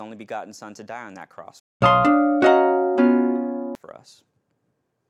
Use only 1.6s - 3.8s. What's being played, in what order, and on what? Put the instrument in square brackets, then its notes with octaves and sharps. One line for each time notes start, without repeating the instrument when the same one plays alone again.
[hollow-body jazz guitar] B1 A5 C6 [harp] C#5 F5 D#6
[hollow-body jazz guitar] D4
[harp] C#4 F5 A#5 [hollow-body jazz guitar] F#4 D#5 F#5
[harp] B3 C#4 F4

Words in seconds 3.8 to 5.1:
for us.